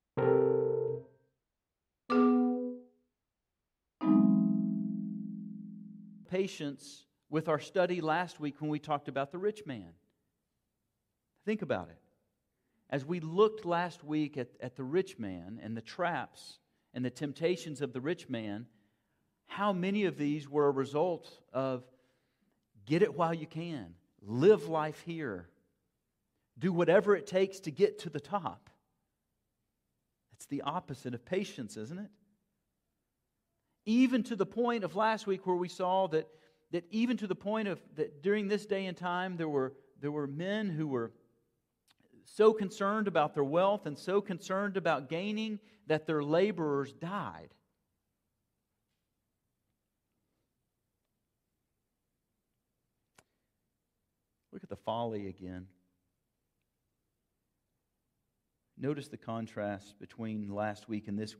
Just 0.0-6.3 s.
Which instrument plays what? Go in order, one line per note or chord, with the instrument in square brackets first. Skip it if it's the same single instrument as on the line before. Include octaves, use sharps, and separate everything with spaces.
[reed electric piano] C3 C4 A4 A#4
[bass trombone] B3 [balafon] G#4 D6
[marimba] E3 F#3 G#3 B3 C4 D#4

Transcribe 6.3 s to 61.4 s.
patience with our study last week when we talked about the rich man. Think about it. As we looked last week at, at the rich man and the traps and the temptations of the rich man, how many of these were a result of get it while you can? live life here, do whatever it takes to get to the top. That's the opposite of patience, isn't it? Even to the point of last week where we saw that, that even to the point of that during this day and time there were, there were men who were so concerned about their wealth and so concerned about gaining that their laborers died. Look at the folly again. Notice the contrast between last week and this